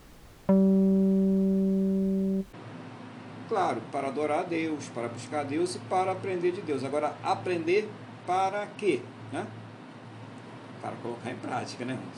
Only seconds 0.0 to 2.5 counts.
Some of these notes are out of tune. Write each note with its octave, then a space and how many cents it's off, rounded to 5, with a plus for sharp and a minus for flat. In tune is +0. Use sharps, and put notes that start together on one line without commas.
G3 -30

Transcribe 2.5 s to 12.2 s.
Claro, para adorar a Deus, para buscar a Deus e para aprender de Deus. Agora, aprender para quê? Né? Para colocar em prática, né?